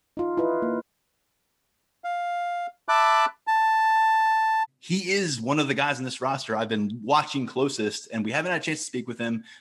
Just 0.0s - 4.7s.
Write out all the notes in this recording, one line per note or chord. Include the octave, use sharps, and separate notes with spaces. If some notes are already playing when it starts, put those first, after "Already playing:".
D#4 F4
E4 F4 B4 D#5
A#3
F5
E5 A5 B5 D6 F#6
A5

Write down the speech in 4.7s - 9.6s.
he is one of the guys in this roster I've been watching closest, and we haven't had a chance to speak with him.